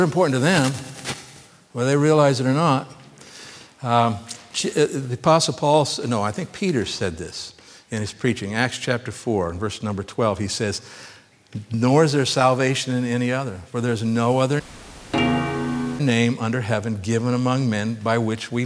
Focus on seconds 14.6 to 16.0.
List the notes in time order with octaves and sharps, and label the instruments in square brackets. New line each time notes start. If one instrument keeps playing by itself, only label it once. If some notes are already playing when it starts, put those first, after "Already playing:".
[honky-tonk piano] E2 [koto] C#3 A#4